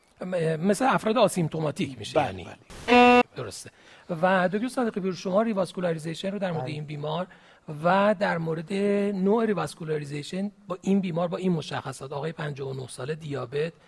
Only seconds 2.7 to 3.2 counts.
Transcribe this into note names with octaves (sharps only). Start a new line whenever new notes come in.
B3